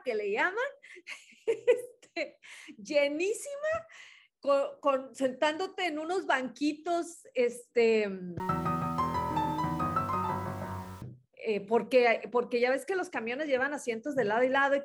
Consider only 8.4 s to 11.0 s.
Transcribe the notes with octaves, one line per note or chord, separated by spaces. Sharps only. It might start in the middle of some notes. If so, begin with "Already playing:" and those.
Already playing: F#3
E2 E6
E2 D#6
E2 D#6
E1 C6
E1 B5
D#3
A5
D#3
B5
E2
G1 D#6
G1 E6
C6
F#3 D#6
A5
G1 B5
G1
F#2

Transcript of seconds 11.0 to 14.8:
eh, porque, porque ya ves que los camiones llevan asientos de lado y lado y